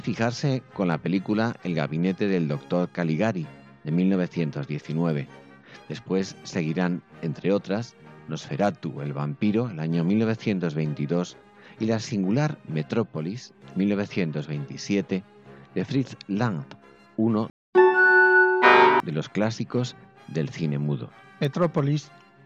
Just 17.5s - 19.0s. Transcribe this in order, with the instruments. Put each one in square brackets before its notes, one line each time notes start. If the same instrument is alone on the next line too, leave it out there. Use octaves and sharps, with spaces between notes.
[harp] F#4 A5
[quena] F#6
[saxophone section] D2 G2 B2 [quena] A#5